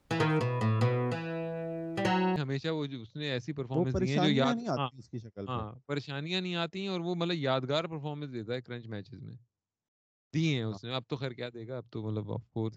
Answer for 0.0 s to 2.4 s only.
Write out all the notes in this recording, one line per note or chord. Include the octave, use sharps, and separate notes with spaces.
E3
D#3
B2
A2
B2
E3
G3
F#3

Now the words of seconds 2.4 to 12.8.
ہمیشہ وہ اس نے ایسی پرفارمنس دی ہے جو یاد ہاں, ہاں پریشانیاں نہیں آتی اور وہ مطلب یادگار پرفارمنس دیتا ہے کرنچ میچز میں۔ دی ہیں اس نے اب تو خیر کیا دے گا اب تو مطلب آف کورس